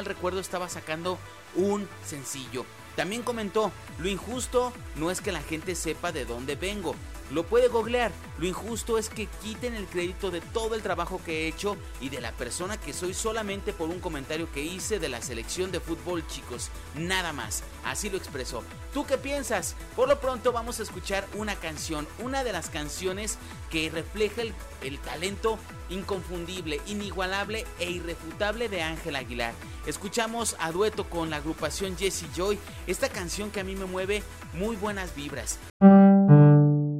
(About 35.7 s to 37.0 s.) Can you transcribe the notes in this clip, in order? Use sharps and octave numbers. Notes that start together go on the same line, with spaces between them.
G3
D3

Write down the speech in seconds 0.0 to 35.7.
recuerdo estaba sacando un sencillo. También comentó, lo injusto no es que la gente sepa de dónde vengo, lo puede googlear. Lo injusto es que quiten el crédito de todo el trabajo que he hecho y de la persona que soy solamente por un comentario que hice de la selección de fútbol, chicos. Nada más. Así lo expresó. ¿Tú qué piensas? Por lo pronto vamos a escuchar una canción, una de las canciones que refleja el, el talento inconfundible, inigualable e irrefutable de Ángel Aguilar. Escuchamos a dueto con la agrupación Jesse Joy esta canción que a mí me mueve muy buenas vibras.